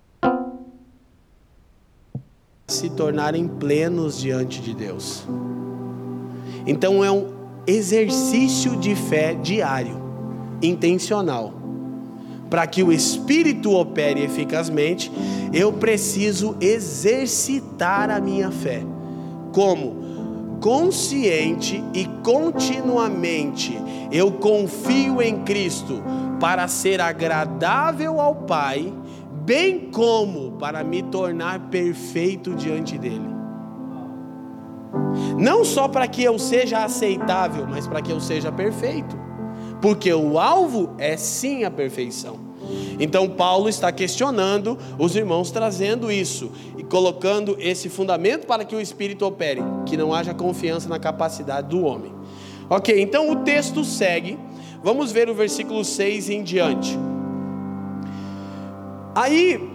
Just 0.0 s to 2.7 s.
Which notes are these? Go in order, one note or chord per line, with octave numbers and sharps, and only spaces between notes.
B3 C4 F4